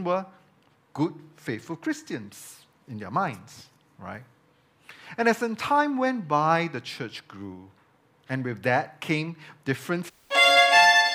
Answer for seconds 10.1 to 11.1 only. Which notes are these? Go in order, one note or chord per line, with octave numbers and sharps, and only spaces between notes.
C#5 F5
A5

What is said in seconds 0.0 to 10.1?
were good, faithful Christians in their minds, right? And as time went by, the church grew. And with that came difference